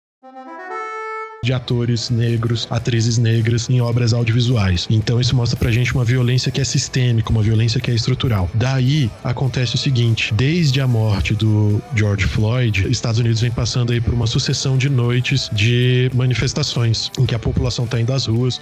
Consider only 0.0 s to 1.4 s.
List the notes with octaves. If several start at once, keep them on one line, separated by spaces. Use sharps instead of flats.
C4
C4
E4
F#4
A4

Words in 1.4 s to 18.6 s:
de atores negros, atrizes negras em obras audiovisuais. Então isso mostra pra gente uma violência que é sistêmica, uma violência que é estrutural. Daí acontece o seguinte, desde a morte do George Floyd, Estados Unidos vem passando aí por uma sucessão de noites de manifestações em que a população está indo às ruas,